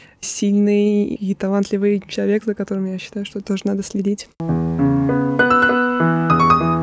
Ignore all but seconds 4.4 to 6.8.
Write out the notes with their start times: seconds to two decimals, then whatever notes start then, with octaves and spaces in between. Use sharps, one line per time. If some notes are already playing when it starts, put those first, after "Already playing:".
Already playing: E3
4.49 E2
4.79 C#3
5.09 B3
5.39 B3 F#6
5.50 E6
5.62 F#6
5.69 B3
6.00 E3
6.30 E2 D#6
6.39 C#6
6.50 D#6
6.60 E3